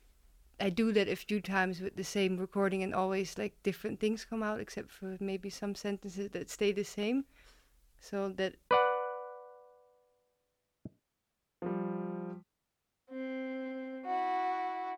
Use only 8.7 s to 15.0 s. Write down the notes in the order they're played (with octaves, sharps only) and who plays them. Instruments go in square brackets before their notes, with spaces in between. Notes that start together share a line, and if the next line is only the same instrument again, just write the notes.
[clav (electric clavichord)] B4 D5 F#5
[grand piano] F3 G3
[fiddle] C4
E4 F#4